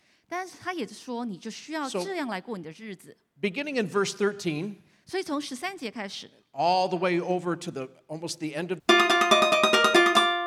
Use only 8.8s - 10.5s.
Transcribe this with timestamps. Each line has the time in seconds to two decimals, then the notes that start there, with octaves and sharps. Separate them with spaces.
8.89 F4 D6
9.00 D#6
9.10 F4 D6
9.21 D#6
9.31 D#5 D6
9.42 D#6
9.52 D#5 D6
9.63 D#6
9.73 A#4 D6
9.84 D#6
9.94 F4 D6
10.06 D#6
10.15 F4 D6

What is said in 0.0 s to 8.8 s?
但是他也说，你就需要 So- 这样来过你的日子。Beginning in verse 13, 所以从十三节开始， all the way over to the almost the end of